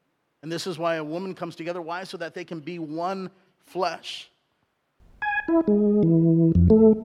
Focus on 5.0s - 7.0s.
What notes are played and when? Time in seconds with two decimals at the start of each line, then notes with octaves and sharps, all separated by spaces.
5.22 G#5
5.48 E4
5.68 G#3
6.03 E3
6.55 F2
6.70 A3